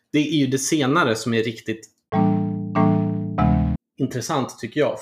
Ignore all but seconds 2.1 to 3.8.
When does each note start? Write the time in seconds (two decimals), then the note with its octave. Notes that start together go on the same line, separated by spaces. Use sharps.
2.12 A2 E3 G3 A#3 D4
2.75 A2 E3 G3 A#3 D4
3.38 D2 C3 E3 G#3 B3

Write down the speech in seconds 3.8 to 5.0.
intressant tycker jag.